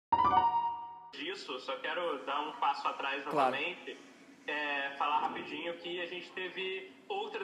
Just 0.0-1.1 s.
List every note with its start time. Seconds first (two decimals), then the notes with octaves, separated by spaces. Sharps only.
0.12 A#5
0.18 B5
0.24 D6
0.31 F#5
0.37 A#5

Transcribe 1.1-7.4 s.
disso, só quero dar um passo atrás novamente. Claro. É, falar rapidinho que a gente teve outra